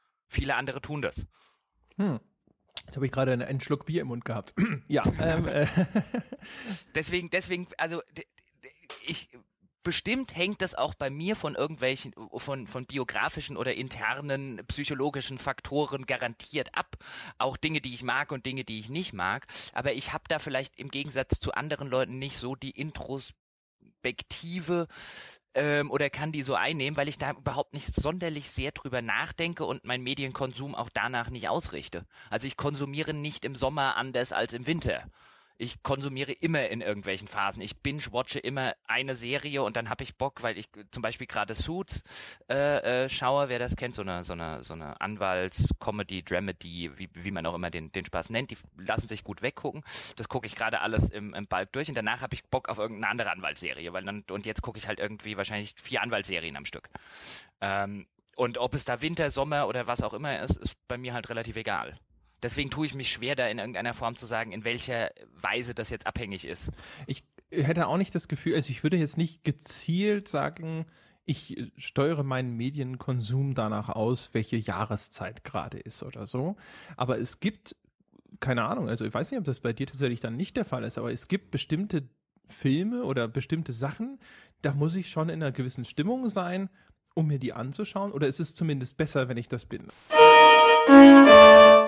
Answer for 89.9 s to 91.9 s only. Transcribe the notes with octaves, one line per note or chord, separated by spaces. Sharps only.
A#4 D#5
C#4 E4
A3 D5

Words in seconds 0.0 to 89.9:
Viele andere tun das. Hm. Jetzt habe ich gerade einen Schluck Bier im Mund gehabt. ja. Ähm, äh. deswegen, deswegen, also ich bestimmt hängt das auch bei mir von irgendwelchen, von, von biografischen oder internen psychologischen Faktoren garantiert ab. Auch Dinge, die ich mag und Dinge, die ich nicht mag. Aber ich habe da vielleicht im Gegensatz zu anderen Leuten nicht so die Introspektive ähm, oder kann die so einnehmen, weil ich da überhaupt nicht sonderlich sehr drüber nachdenke und mein Medienkonsum auch danach nicht ausrichte. Also ich konsumiere nicht im Sommer anders als im Winter ich konsumiere immer in irgendwelchen Phasen. Ich binge-watche immer eine Serie und dann habe ich Bock, weil ich zum Beispiel gerade Suits äh, äh, schaue, wer das kennt, so eine so eine so eine Anwalts-Comedy, Dramedy, wie, wie man auch immer den den Spaß nennt. Die lassen sich gut weggucken. Das gucke ich gerade alles im, im Balk durch und danach habe ich Bock auf irgendeine andere Anwaltsserie, weil dann und jetzt gucke ich halt irgendwie wahrscheinlich vier Anwaltsserien am Stück. Ähm, und ob es da Winter, Sommer oder was auch immer ist, ist bei mir halt relativ egal. Deswegen tue ich mich schwer, da in irgendeiner Form zu sagen, in welcher Weise das jetzt abhängig ist. Ich hätte auch nicht das Gefühl, also ich würde jetzt nicht gezielt sagen, ich steuere meinen Medienkonsum danach aus, welche Jahreszeit gerade ist oder so. Aber es gibt, keine Ahnung, also ich weiß nicht, ob das bei dir tatsächlich dann nicht der Fall ist, aber es gibt bestimmte Filme oder bestimmte Sachen, da muss ich schon in einer gewissen Stimmung sein um mir die anzuschauen? Oder ist es zumindest besser, wenn ich das bin?